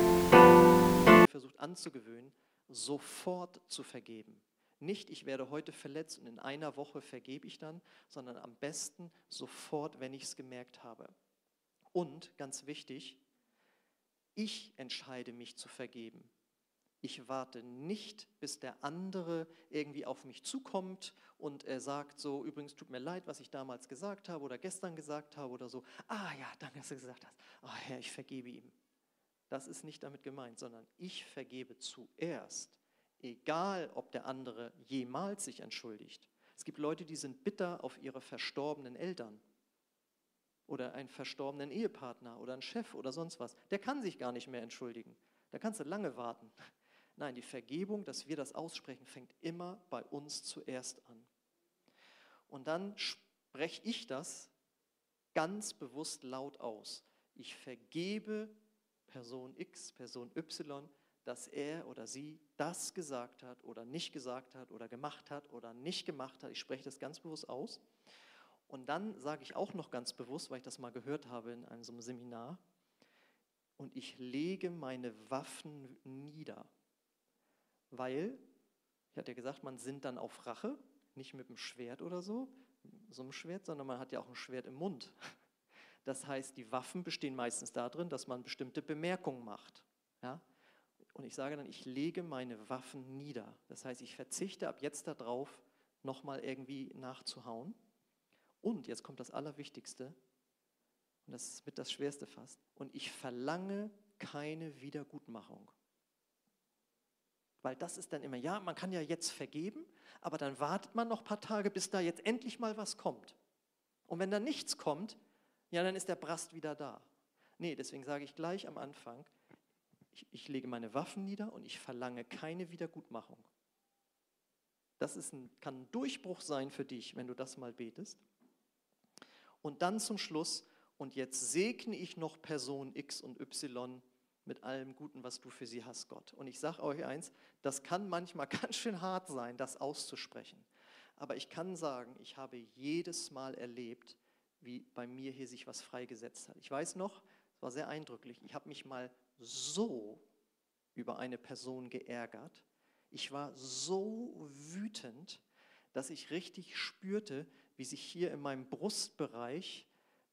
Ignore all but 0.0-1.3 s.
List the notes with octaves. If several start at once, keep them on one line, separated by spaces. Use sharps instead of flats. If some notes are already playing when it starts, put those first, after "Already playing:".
Already playing: F3 A3 C4
G2 F3 B3 D4
F3 A3 D4 F4